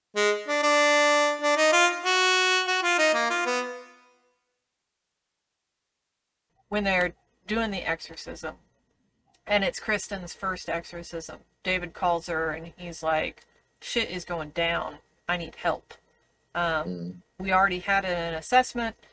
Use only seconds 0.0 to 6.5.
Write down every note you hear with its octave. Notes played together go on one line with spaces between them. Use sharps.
G#3
D4
D4
D4
D#4
F4
F#4
F#4
F4
D#4
A#3
F4
B3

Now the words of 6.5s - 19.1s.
when they're doing the exorcism, and it's Kristen's first exorcism. David calls her and he's like, "Shit is going down. I need help." Um, Mm. we already had an assessment.